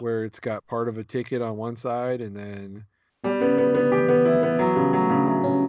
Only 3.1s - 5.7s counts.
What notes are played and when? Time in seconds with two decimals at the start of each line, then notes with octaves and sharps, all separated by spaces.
3.24 B2 G3
3.40 C#3 B3
3.58 C#3 B3
3.74 D3 B3
3.92 E3 G4
4.09 B3
4.15 E3
4.25 E4
4.37 E3
4.43 B3
4.59 E3 F#3
4.75 C#3 G3
4.93 F#3 A3
5.10 C#3 D4
5.27 F#3 E4
5.43 C#3 C#4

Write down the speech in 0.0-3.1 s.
Where it's got part of a ticket on one side and then